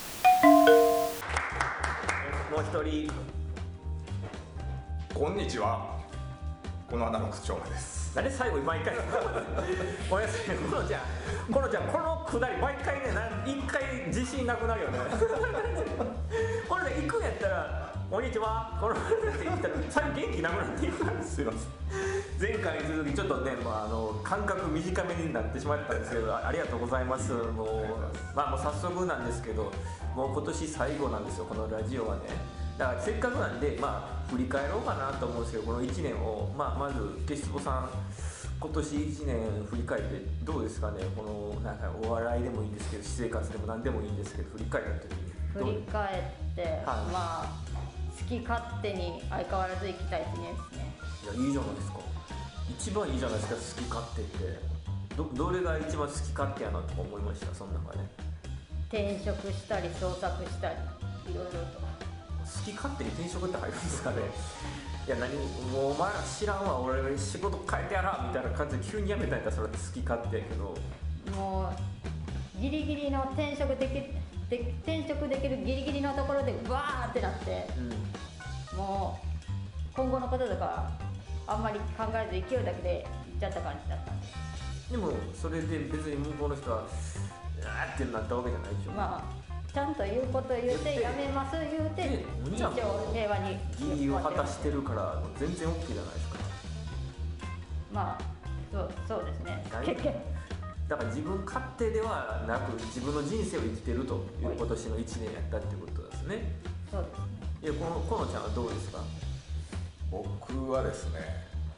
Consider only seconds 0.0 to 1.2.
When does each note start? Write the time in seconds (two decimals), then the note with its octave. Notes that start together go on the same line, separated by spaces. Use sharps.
0.25 F#5
0.43 D4 E5 F5 C6
0.67 A#4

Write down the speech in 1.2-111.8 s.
もう一人。こんにちは。この穴の口調です。なんで最後に毎回。ごめんなさい。このちゃんこのちゃんこのくだり毎回ねなん一回自信なくなるよね。これで行くんやったら「こんにちはこの」って言ったら最後元気なくなっていくからすいません前回に続きちょっとね、まあ、あの間隔短めになってしまったんですけどあありがとうございますもう,、まあ、もう早速なんですけどもう今年最後なんですよこのラジオはね だからせっかくなんで、まあ、振り返ろうかなと思うんですけどこの1年を、まあ、まずケシツボさん 今年1年振り返ってどうですかね？このなんかお笑いでもいいんですけど私生活でも何でもいいんですけど振り返った時に振り返って、まあ、好き勝手に相変わらず生きたい一年ですね。いやいいじゃないですか。一番いいじゃないですか好き勝手って。どどれが一番好き勝手やなとか思いました？その中で。転職したり、創作したり、いろいろと。好き勝手に転職って入るんですかね？いや何もうお前ら知らんわ俺仕事変えてやらみたいな感じで急に辞めたんやったらそれって好き勝手やけど。もう、ギリギリの転職できで転職できるギリギリのところで、わーってなって、うん。もう、今後のこととか、あんまり考えず勢いだけで行っちゃった感じだったんで。でもそれで別に向こうの人はあーってなったわけじゃないでしょ、まあちゃんと言うこと言うてやめます言うて一応平和に。義理を果たしてるから全然 OK じゃないですか。まあそうそうですね。結局 だから自分勝手ではなく自分の人生を生きてるという今年の1年やったってことですね。そうですね。いやこのこのちゃんはどうですか？僕はですね、